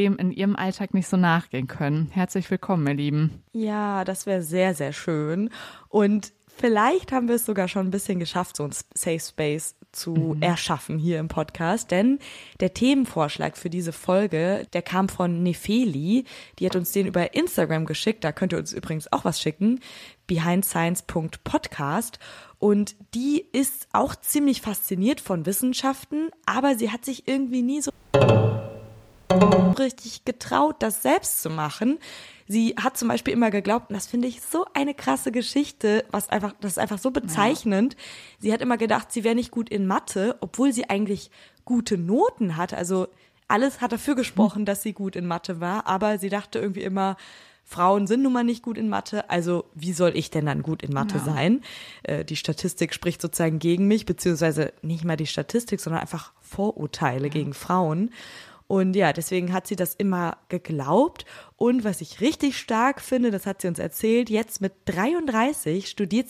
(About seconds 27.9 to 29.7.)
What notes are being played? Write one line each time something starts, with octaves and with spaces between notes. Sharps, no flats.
C#3
B2
A2
F#3
G#3
F#3